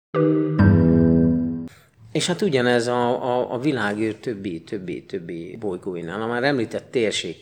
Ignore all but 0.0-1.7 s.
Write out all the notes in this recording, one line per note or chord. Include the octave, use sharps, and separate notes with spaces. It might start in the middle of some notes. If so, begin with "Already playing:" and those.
D#3 G4 B4
E2 G2 G3 G6